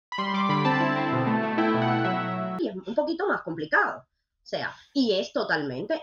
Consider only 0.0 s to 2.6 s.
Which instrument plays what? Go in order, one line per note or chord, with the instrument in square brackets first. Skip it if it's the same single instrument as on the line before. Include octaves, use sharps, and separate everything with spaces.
[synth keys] B5
G3 C6
G3 D6
D3 B5
C4 A5
E4
C4
B2
A3
A3
E4 G5
B2
F#5
A3
F#3 E5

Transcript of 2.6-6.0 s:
y es un poquito más complicado. O sea, y es totalmente